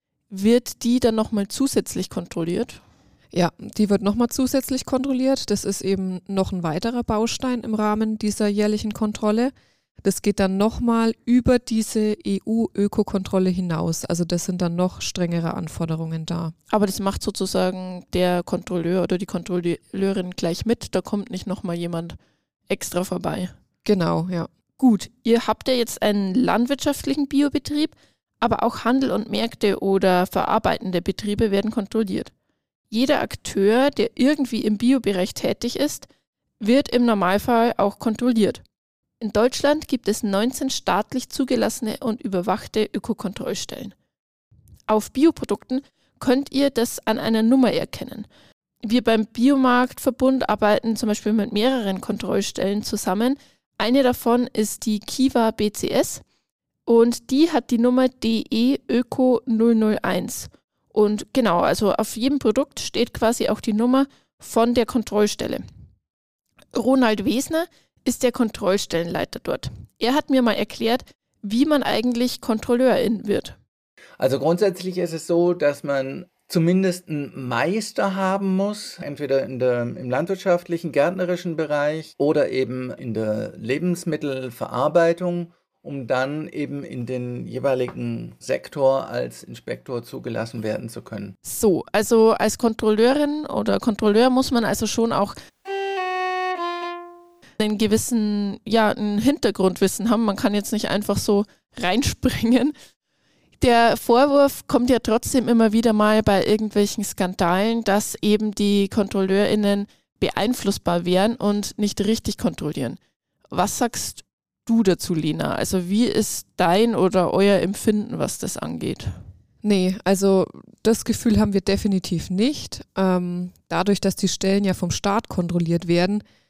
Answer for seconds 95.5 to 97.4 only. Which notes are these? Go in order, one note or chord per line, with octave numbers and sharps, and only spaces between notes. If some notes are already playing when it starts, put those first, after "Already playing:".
G4
F#4
F4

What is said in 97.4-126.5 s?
einen gewissen, ja, einen Hintergrundwissen haben. Man kann jetzt nicht einfach so reinspringen. Der Vorwurf kommt ja trotzdem immer wieder mal bei irgendwelchen Skandalen, dass eben die KontrolleurInnen beeinflussbar wären und nicht richtig kontrollieren. Was sagst du dazu, Lina? Also wie ist dein oder euer Empfinden, was das angeht? Nee, also das Gefühl haben wir definitiv nicht. Ähm, dadurch, dass die Stellen ja vom Staat kontrolliert werden,